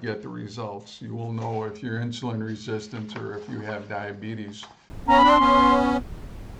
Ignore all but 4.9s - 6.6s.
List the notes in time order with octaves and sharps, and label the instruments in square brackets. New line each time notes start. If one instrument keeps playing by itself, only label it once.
[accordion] B3 C#4 [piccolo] A#5
[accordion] C4 D4 [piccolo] B5
[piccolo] C6
[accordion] B3 C#4